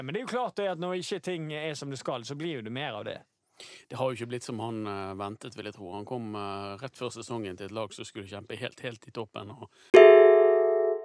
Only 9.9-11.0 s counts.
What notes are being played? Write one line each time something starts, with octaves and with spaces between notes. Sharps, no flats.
F#4 G#4 A4 E5